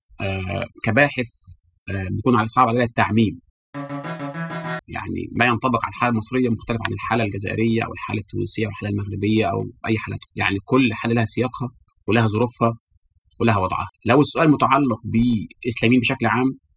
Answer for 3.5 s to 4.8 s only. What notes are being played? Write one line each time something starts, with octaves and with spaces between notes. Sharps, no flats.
C#3
C#3
B2 E3
C#3
E3
B2 E3
B2 E3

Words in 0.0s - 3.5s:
آه كباحث آه بيكون على صعب علينا التعميم.